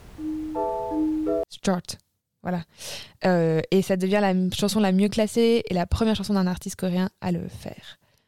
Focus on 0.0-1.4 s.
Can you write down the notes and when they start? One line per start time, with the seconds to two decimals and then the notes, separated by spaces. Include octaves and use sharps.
0.18 D#4
0.55 G#4 B4 E5 A5
0.91 D#4
1.26 G#4 B4 E5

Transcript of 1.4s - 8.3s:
Chart. Voilà. Euh, et ça devient la chanson la mieux classée et la première chanson d'un artiste coréen à le faire.